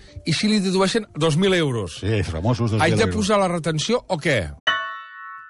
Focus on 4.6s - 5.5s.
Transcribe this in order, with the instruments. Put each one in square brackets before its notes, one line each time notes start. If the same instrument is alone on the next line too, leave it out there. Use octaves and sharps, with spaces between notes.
[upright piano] C#6 E6 F#6 A6 A#6 F#7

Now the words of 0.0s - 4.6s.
I si li dedueixen 2.000 euros? Sí, famosos dos Haig de euros. posar la retenció o què?